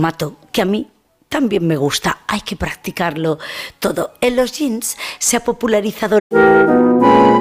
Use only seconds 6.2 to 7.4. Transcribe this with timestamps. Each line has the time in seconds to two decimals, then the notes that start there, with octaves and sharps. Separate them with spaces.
6.32 E3 A3 G4 A#4
6.67 B2 F3 B3 D#4
7.01 A#2 G#3 C4 C#4 B4 B5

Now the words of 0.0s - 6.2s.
mato, que a mí también me gusta, hay que practicarlo todo. En los jeans se ha popularizado